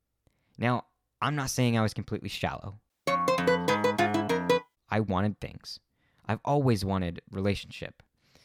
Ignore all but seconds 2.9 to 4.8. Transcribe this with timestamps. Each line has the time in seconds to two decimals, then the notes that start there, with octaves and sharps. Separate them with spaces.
3.07 F2 C#5
3.28 C5
3.38 F2
3.47 B4
3.68 G#2 B4
3.84 B4
3.98 G#2 F4
4.14 E4
4.29 F2 A#4
4.49 B4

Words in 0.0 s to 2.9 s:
Now, I'm not saying I was completely shallow.